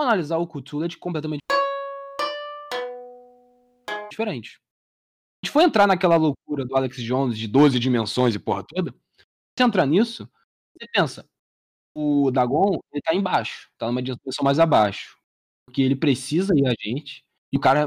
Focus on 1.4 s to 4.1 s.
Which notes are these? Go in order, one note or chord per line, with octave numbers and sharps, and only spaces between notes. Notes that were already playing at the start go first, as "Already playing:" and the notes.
C#5
D5
B3
G#3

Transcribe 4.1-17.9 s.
diferente. Gente for entrar naquela loucura do Alex Jones de 12 dimensões e porra toda, se entrar nisso, você pensa, o Dagon, ele tá embaixo, tá numa dimensão mais abaixo. Porque ele precisa ir a gente, e o cara